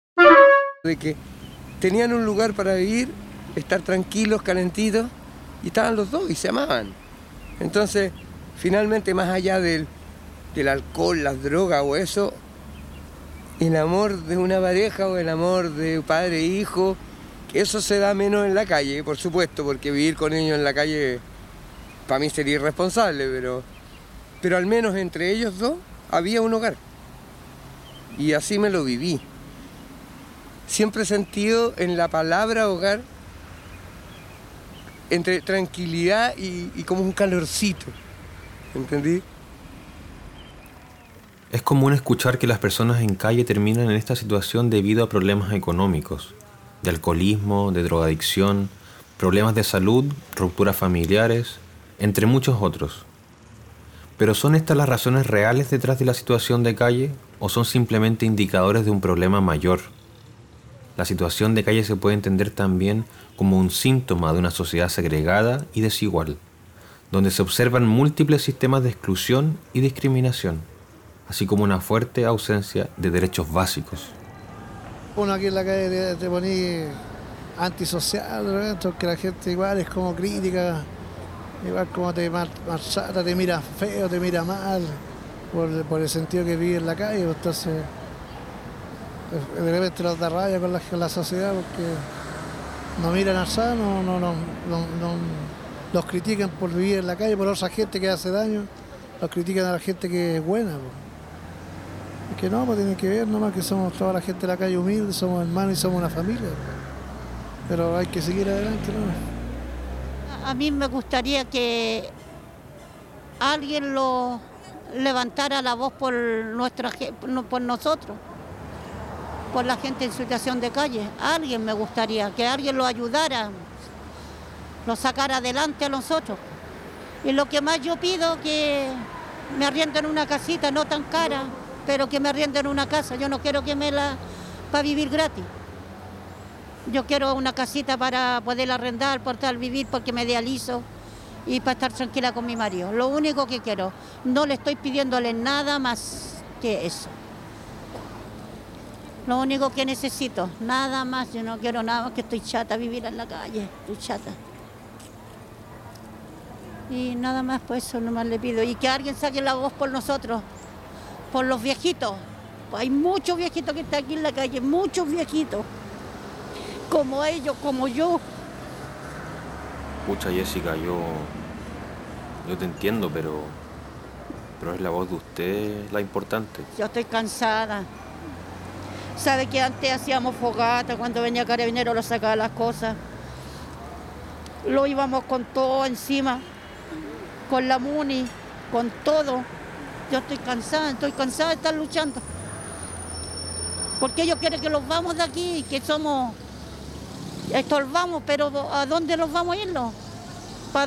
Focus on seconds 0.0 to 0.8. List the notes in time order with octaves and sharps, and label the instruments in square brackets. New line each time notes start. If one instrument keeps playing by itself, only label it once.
[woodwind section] F4
D5
E4
C#5